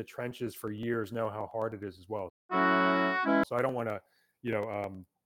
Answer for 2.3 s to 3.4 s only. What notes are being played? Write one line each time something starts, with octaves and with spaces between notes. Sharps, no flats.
A2 F#3 C#4 E4 F#4
E3 G#3 C#4 E4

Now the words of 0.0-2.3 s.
trenches for years know how hard it is as well.